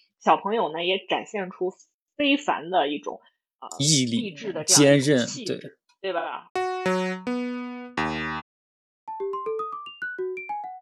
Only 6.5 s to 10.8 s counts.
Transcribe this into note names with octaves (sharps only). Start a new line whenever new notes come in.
F#4
F#3
B3
D#2
A5
G4
C6
A4
D#6
D6
F7
F#6
F#4
D7
G#5
F#5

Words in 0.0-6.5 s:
小朋友呢，也展现出非凡的一种啊毅力、励志的这样韧气质，对吧？